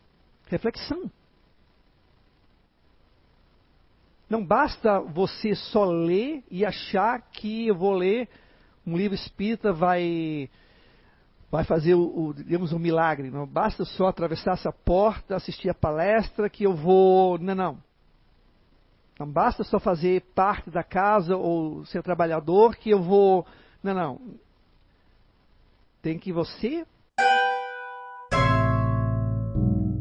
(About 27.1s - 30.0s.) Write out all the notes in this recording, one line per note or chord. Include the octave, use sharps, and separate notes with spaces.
B4 G5
A1 C3 C#5 E5 C6
B1 G#2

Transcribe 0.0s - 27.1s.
Reflexão. Não basta você só ler e achar que eu vou ler um livro espírita vai vai fazer o, o, digamos um milagre. Não basta só atravessar essa porta, assistir a palestra que eu vou, não, não. Não basta só fazer parte da casa ou ser trabalhador que eu vou. Não, não. Tem que você